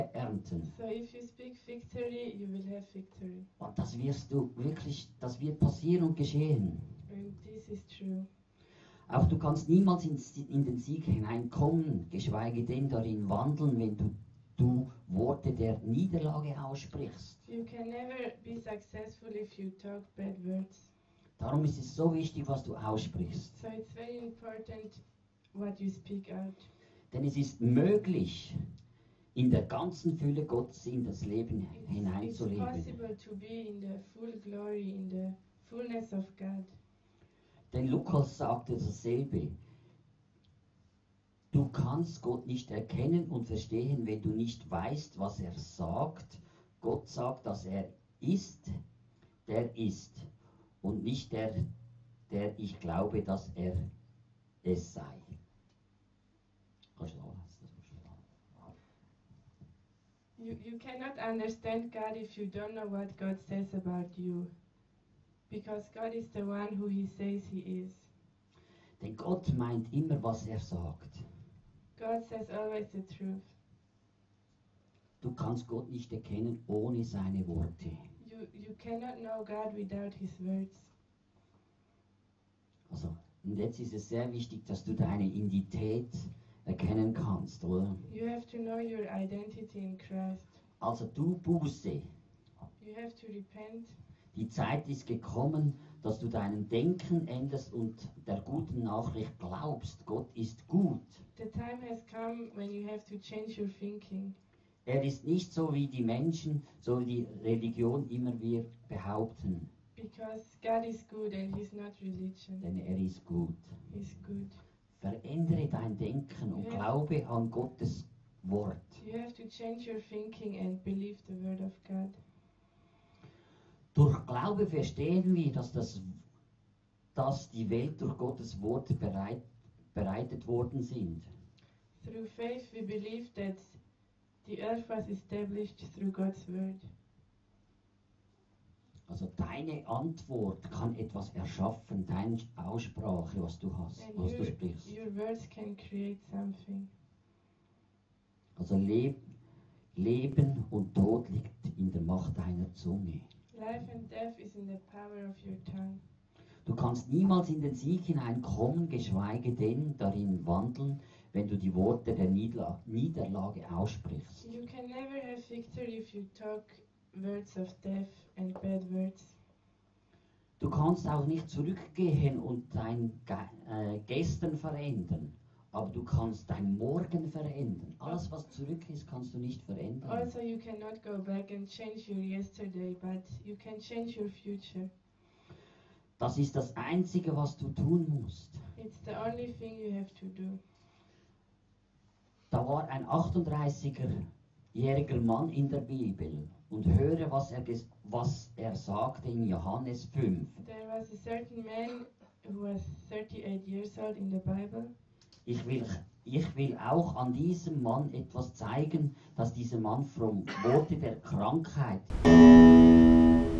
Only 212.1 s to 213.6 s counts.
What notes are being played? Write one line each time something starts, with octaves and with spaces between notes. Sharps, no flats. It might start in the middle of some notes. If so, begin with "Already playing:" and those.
E2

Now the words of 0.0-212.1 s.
ernten. So if you speak victory, you will have victory. Und das wirst du wirklich, das wird passieren und geschehen. And this is true. Auch du kannst niemals in, in den Sieg hineinkommen, geschweige denn darin wandeln, wenn du, du Worte der Niederlage aussprichst. You can never be successful if you talk bad words. Darum ist es so wichtig, was du aussprichst. So it's very important what you speak out. Denn es ist möglich, in der ganzen Fülle Gottes in das Leben hineinzuleben. Denn Lukas sagte dasselbe. Du kannst Gott nicht erkennen und verstehen, wenn du nicht weißt, was er sagt. Gott sagt, dass er ist, der ist und nicht der, der ich glaube, dass er es sei. Kannst du da lassen, das musst du da. You, you cannot understand God if you don't know what God says about you. Because God is the one who He says He is. Denn Gott meint immer, was er sagt. God says always the truth. Du kannst Gott nicht erkennen ohne seine Worte. You, you cannot know God without His words. Also, und jetzt ist es sehr wichtig, dass du deine Identität erkennen kannst, oder? You have to know your identity in Christ. Also du Buße. You have to repent. Die Zeit ist gekommen, dass du dein Denken änderst und der guten Nachricht glaubst. Gott ist gut. The time has come when you have to change your thinking. Er ist nicht so wie die Menschen, so wie die Religion immer wir behaupten, Because God is good and He's not religion. denn er ist gut. He's good. Verändere dein Denken und Ja. glaube an Gottes Wort. You have to change your thinking and believe the word of God. Durch Glaube verstehen wir, dass, das, dass die Welt durch Gottes Wort bereit, bereitet worden sind. Through faith, we believe that the earth was established through God's word. Also deine Antwort kann etwas erschaffen, deine Aussprache, was du hast, And was du your, sprichst. your words can create something. Also Leb, Leben und Tod liegt in der Macht deiner Zunge. Life and death is in the power of your tongue. Du kannst niemals in den Sieg hineinkommen, geschweige denn darin wandeln, wenn du die Worte der Niederla Niederlage aussprichst. You can never have victory if you talk words of death and bad words. Du kannst auch nicht zurückgehen und dein Ge äh, Gestern verändern, aber du kannst dein Morgen verändern. Alles, was zurück ist, kannst du nicht verändern. Also, you cannot go back and change your yesterday, but you can change your future. Das ist das Einzige, was du tun musst. It's the only thing you have to do. Da war ein 38-jähriger Mann in der Bibel und höre, was er, was er sagte in Johannes 5. There was a certain man who was 38 years old in the Bible. Ich will, ich will auch an diesem Mann etwas zeigen, dass dieser Mann vom Worte der Krankheit